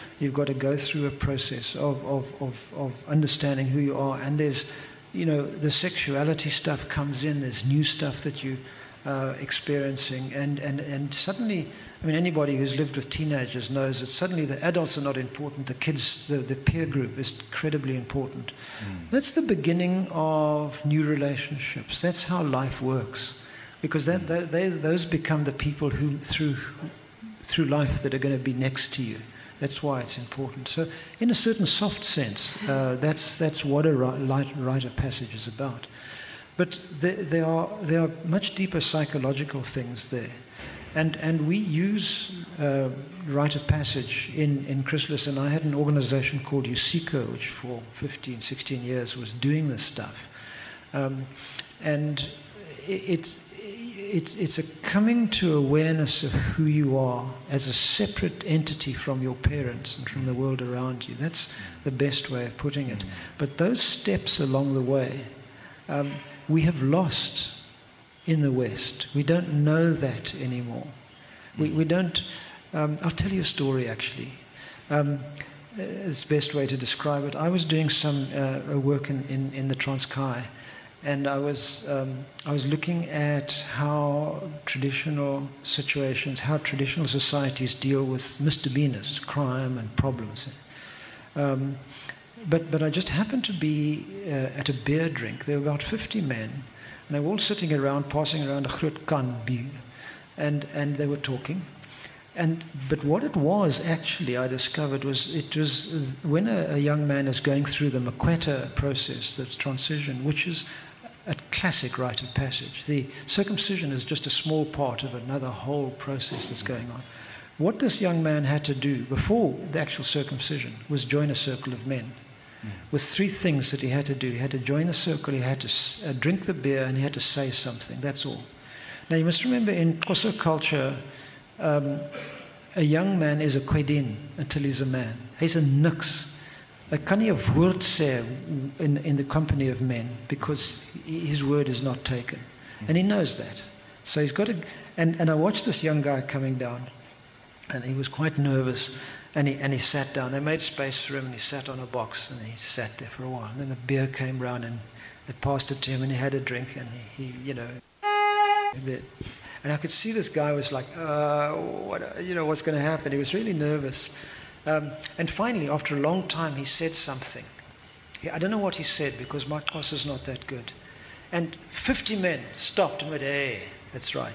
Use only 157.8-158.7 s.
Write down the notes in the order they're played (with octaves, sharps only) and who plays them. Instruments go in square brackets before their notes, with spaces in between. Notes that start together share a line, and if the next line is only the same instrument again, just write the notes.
[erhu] G#4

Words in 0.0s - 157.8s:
You've got to go through a process of, of, of, of understanding who you are. And there's, you know, the sexuality stuff comes in. There's new stuff that you uh, experiencing. And, and, and suddenly, I mean, anybody who's lived with teenagers knows that suddenly the adults are not important, the kids, the, the peer group is incredibly important. Mm. That's the beginning of new relationships. That's how life works. Because that, that, they, those become the people who, through, through life, that are going to be next to you. That's why it's important. So, in a certain soft sense, uh, that's, that's what a rite of passage is about. But there, there, are, there are much deeper psychological things there. And, and we use uh, rite of passage in, in Chrysalis, and I had an organization called Usiko, which for 15, 16 years was doing this stuff. Um, and it, it's, it's, it's a coming to awareness of who you are as a separate entity from your parents and from the world around you. That's the best way of putting it. But those steps along the way, um, we have lost in the West. We don't know that anymore. We, we don't. Um, I'll tell you a story actually. Um, it's the best way to describe it. I was doing some uh, work in, in, in the Transkei, and I was, um, I was looking at how traditional situations, how traditional societies deal with misdemeanors, crime, and problems. Um, but, but I just happened to be uh, at a beer drink. There were about 50 men, and they were all sitting around, passing around a groot kan beer. And, and they were talking. And but what it was actually, I discovered was it was when a, a young man is going through the Maqueta process, the transition, which is a classic rite of passage. The circumcision is just a small part of another whole process that's going on. What this young man had to do before the actual circumcision was join a circle of men. With three things that he had to do. He had to join the circle, he had to uh, drink the beer, and he had to say something. That's all. Now you must remember in Koso culture, um, a young man is a kwedin until he's a man. He's a nix. Hy kan nie 'n woord sê in in the company of men because his word is not taken. And he knows that. So he's got to and and I watched this young guy coming down and he was quite nervous and he and he sat down. They made space for him and he sat on a box and he sat there for a while. And then the beer came round and they passed it to him and he had a drink and he, he you know